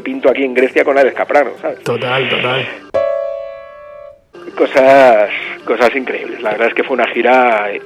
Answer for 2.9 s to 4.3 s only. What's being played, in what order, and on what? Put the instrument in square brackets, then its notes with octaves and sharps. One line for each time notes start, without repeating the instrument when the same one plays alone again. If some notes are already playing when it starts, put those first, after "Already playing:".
[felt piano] C#5 D5 E5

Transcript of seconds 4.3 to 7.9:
Cosas, cosas increíbles. La verdad es que fue una gira,